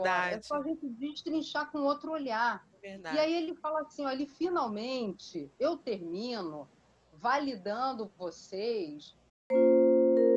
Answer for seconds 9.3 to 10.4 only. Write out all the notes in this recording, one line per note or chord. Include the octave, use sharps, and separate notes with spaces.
A#3 C#4 F4 C5
A#4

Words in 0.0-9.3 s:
agora. É só a gente destrinchar com outro olhar. Verdade. E aí ele fala assim, olha, finalmente eu termino validando vocês